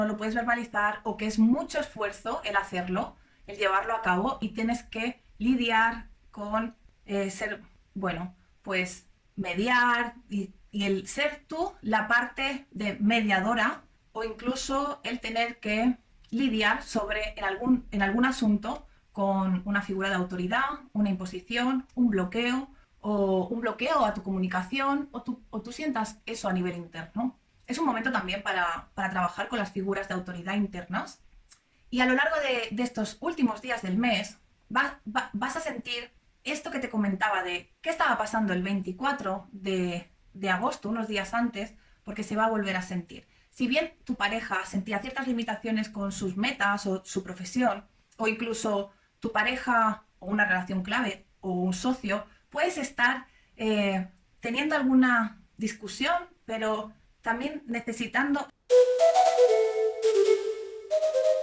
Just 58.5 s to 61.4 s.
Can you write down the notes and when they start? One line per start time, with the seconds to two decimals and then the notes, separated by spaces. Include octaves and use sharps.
58.70 B4
59.00 E5
59.15 F#5
59.25 E5
59.37 B4
59.48 A4
60.03 A4
60.14 G4
60.25 A4
60.91 D#5
61.02 D#5
61.14 C5
61.24 D#5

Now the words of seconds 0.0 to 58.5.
lo puedes verbalizar o que es mucho esfuerzo el hacerlo, el llevarlo a cabo y tienes que lidiar con eh, ser, bueno, pues mediar y, y el ser tú la parte de mediadora o incluso el tener que lidiar sobre en algún, en algún asunto con una figura de autoridad, una imposición, un bloqueo o un bloqueo a tu comunicación o tú, o tú sientas eso a nivel interno. Es un momento también para, trabajar con las figuras de autoridad internas y a lo largo de, estos últimos días del mes vas a sentir esto que te comentaba de qué estaba pasando el 24 de, de agosto, unos días antes, porque se va a volver a sentir si bien tu pareja sentía ciertas limitaciones con sus metas o su profesión, o incluso tu pareja o una relación clave o un socio, puedes estar eh, teniendo alguna discusión, pero también necesitando, o